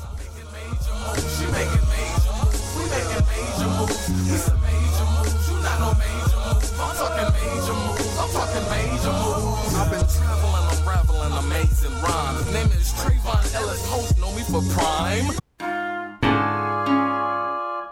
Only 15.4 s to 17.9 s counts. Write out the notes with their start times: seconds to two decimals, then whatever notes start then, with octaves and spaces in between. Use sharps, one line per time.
15.60 G#2 F4
16.23 G#2 D3 C#4 F4 G#4 D5 G#5 A5
16.86 C#4